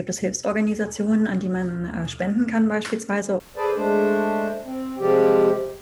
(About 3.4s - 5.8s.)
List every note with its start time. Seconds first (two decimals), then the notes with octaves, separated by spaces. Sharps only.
3.56 G#4 A4 B4 C5 D5
3.76 G#3 A3 D4 C5
4.65 C4
4.98 C3 F3 G3 G#3 G4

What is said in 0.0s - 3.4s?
Gibt es Hilfsorganisationen, an die man äh, spenden kann beispielsweise?